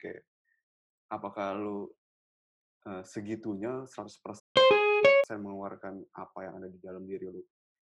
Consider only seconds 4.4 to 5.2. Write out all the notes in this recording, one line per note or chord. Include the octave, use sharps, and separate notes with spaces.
C5
G#4
C#5